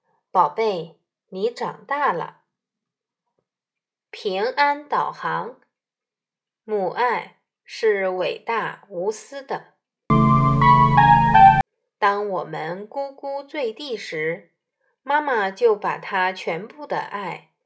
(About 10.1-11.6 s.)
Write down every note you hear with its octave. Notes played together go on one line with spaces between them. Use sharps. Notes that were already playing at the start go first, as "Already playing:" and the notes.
Already playing: C#3 E3 A3 C6 D6
B5 C#6
G#5 A#5
G5 A5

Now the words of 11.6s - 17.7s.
当我们呱呱坠地时，妈妈就把她全部的爱